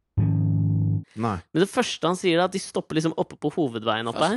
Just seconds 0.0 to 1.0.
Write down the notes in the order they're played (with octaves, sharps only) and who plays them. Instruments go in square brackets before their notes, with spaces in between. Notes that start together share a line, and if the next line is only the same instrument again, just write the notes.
[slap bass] G#2 D#3 F3 C#4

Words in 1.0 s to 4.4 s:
Nei. Men det første han sier, da, at de stopper liksom oppe på hovedveien oppe her.